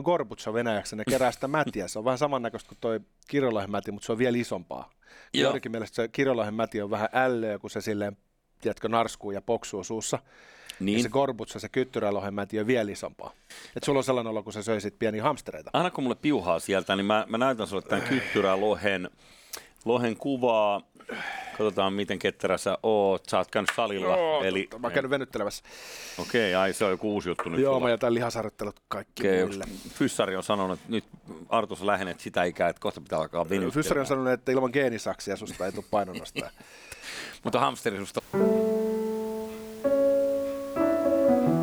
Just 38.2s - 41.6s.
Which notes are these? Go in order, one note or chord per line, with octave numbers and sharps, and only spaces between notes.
G3
A3
C#4
E4
D4
C#4
C#4
B3
E3